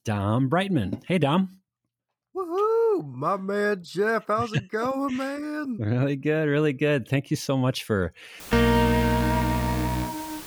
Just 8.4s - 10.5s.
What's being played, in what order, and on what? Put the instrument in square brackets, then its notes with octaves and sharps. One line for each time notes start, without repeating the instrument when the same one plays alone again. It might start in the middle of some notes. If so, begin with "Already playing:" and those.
[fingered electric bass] B1 [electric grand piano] A#3 [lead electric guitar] D#4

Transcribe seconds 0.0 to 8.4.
Dom Brightmon. Hey, Dom. Woohoo, my man Jeff. How's it going, man? really good, really good. Thank you so much for